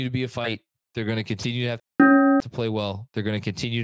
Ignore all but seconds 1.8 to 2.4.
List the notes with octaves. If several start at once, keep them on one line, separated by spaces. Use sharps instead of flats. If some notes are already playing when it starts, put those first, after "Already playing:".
C#4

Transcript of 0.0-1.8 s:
to be a fight. They're going to continue to have